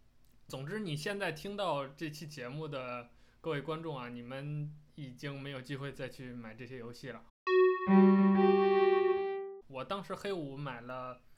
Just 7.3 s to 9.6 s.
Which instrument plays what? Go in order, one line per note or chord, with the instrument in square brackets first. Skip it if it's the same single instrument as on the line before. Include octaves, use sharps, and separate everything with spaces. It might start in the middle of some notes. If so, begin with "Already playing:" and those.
[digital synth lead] F#4
[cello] G3
G4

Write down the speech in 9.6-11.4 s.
我当时黑五买了